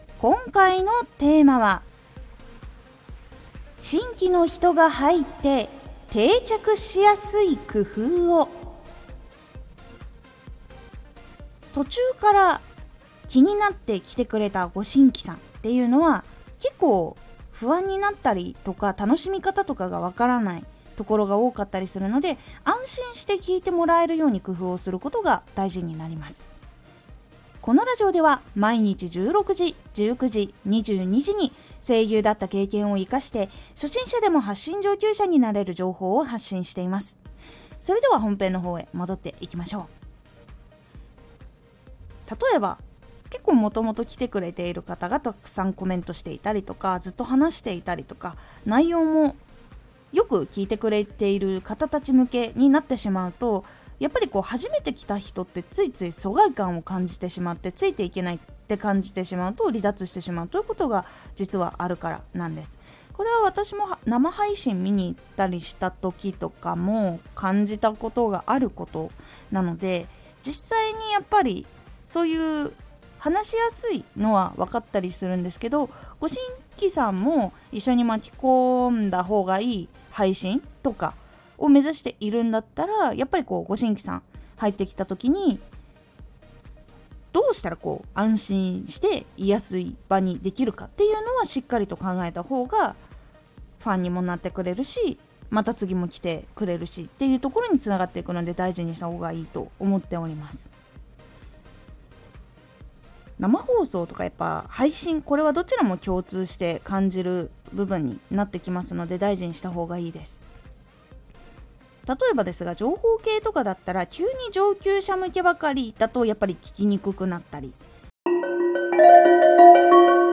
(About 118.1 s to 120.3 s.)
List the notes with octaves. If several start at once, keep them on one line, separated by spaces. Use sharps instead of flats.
F4 A#5
C#5
F4
C#5
F4 G#5
D#5
F5
C#5 D#5
F4 C#5
C#5 D#5
F4 F5
C#5 G#5
F4 C#6
C#5